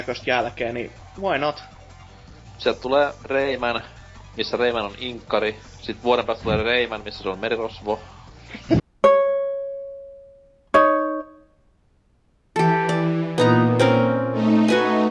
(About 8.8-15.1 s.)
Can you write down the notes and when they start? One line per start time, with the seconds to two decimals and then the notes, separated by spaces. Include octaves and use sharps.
9.04 C#5
10.74 D#4 C#5
12.56 E3 G4 A4
12.89 D5
13.38 A#2 B3 D#4 A#5
13.79 C4 C#4 A#4
14.32 A3 D#4
14.68 F#4 B4 G#5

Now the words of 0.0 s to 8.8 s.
näköistä jälkeen, niin why not? Sieltä tulee Rayman, missä Rayman on inkari, sitten vuoden päästä tulee Rayman, missä se on merirosvo.